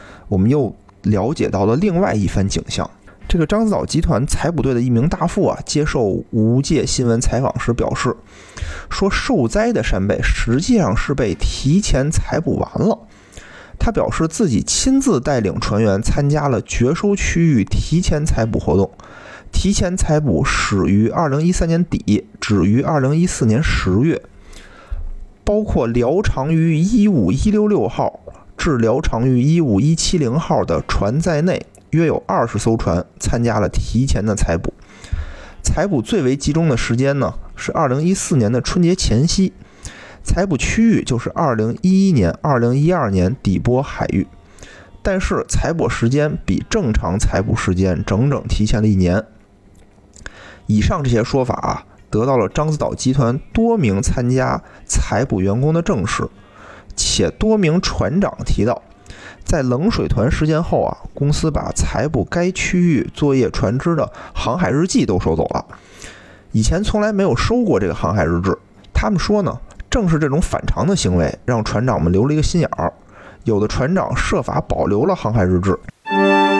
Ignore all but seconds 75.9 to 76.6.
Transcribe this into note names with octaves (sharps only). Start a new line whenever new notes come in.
G3 D4 A5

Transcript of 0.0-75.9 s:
我们又了解到了另外一番景象。这个獐子岛集团采捕队的一名大副啊，接受无界新闻采访时表示，说受灾的扇贝实际上是被提前采捕完了。他表示自己亲自带领船员参加了绝收区域提前采捕活动，提前采捕始于二零一三年底，止于二零一四年十月，包括辽长于一五一六六号至辽长于一五一七零号的船在内。约有二十艘船参加了提前的采捕，采捕最为集中的时间呢是二零一四年的春节前夕，采捕区域就是二零一一年、二零一二年底波海域，但是采捕时间比正常采捕时间整整提前了一年。以上这些说法啊，得到了獐子岛集团多名参加采捕员工的证实，且多名船长提到。在冷水团事件后啊，公司把采捕该区域作业船只的航海日记都收走了。以前从来没有收过这个航海日志。他们说呢，正是这种反常的行为，让船长们留了一个心眼儿。有的船长设法保留了航海日志。